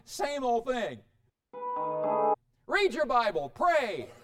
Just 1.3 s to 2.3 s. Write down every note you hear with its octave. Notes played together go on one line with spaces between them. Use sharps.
B4
D#3
A3 D4 E4 G#4